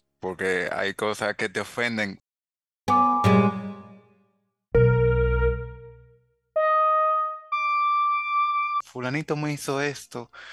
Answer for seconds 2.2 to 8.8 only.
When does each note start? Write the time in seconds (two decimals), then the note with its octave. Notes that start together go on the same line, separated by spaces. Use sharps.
2.88 B3 G#5 D6
3.24 A#2 G3 G#3
4.75 B1 A#4
6.56 D#5
7.52 D6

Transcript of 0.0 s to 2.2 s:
porque hay cosas que te ofenden.